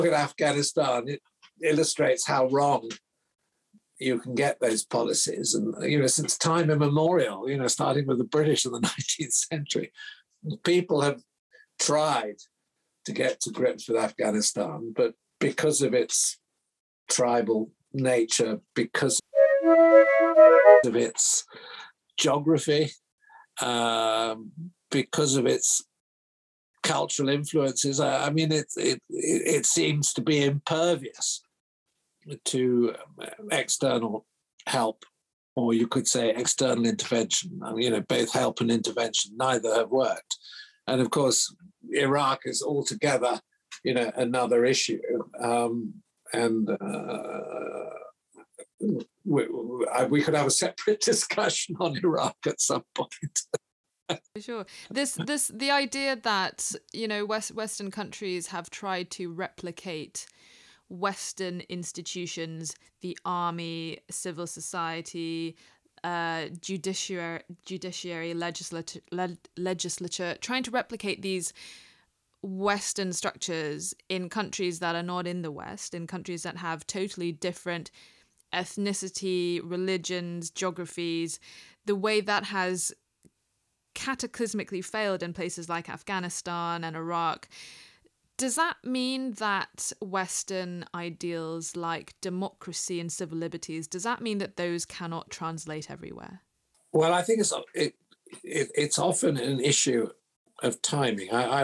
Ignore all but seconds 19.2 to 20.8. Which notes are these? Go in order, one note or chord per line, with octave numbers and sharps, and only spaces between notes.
C#5 D#5
C#5
E4 E5
E4
C#5
C#5
E4
E4 D#5
B4 C#5
G#4 D#5